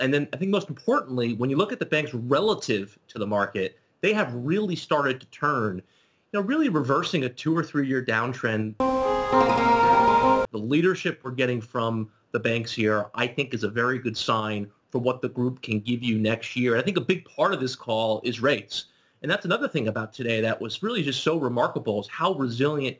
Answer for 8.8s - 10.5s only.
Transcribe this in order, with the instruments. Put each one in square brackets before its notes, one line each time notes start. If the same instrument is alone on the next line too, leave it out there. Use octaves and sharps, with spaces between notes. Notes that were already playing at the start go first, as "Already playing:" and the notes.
Already playing: [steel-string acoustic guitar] C4
[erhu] G#4
[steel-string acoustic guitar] C4 [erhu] A#4
[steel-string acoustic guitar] A#3
G#3
A#3
F3
G3
G#3
C4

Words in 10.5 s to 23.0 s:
The leadership we're getting from the banks here, I think is a very good sign for what the group can give you next year. I think a big part of this call is rates. And that's another thing about today that was really just so remarkable is how resilient